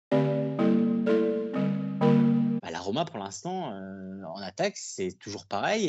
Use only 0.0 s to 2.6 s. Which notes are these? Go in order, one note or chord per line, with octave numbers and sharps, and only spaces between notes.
D3 A3 C4 G4 D5
G3 A#3 E4 A4
A3 E4 A4 D5
D3 G3 C4
D3 G3 A#3 F4 A#4